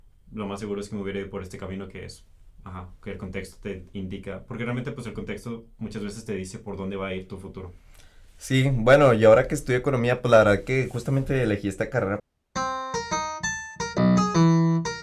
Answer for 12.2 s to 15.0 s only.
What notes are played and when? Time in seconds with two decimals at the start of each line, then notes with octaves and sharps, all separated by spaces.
12.56 C4
12.94 A#4
13.12 D#4
13.44 A5
13.80 A#4
13.97 B1
14.17 G#4
14.35 E3
14.85 A#4